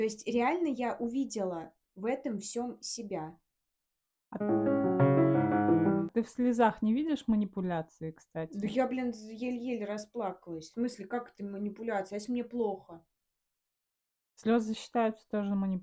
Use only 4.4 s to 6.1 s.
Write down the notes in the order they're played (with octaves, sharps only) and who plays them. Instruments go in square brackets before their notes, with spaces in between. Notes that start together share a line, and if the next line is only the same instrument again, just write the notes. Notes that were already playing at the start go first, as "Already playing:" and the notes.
Already playing: [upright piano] G#3
A2
C#4
F#3
C#3
E4
G#2
G#2
E3
G3